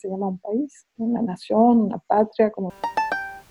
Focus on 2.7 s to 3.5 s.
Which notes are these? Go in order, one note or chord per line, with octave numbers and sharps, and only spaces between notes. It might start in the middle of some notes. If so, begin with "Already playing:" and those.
Already playing: G3
A#5
A5
G5